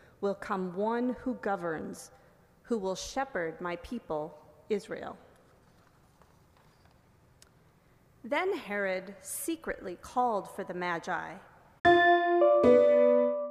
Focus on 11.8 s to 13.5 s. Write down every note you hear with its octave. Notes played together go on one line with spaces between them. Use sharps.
F4 A6
D5
B3